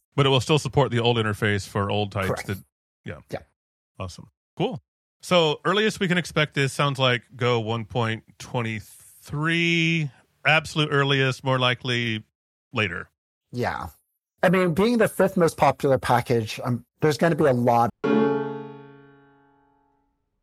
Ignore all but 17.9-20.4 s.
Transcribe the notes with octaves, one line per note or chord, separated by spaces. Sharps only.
C#3 A3